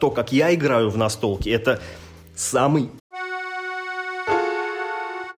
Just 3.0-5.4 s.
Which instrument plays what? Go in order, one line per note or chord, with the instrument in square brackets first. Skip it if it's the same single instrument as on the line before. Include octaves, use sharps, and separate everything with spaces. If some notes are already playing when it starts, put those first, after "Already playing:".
[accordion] F#4 F#5
[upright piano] F4 G#4 A4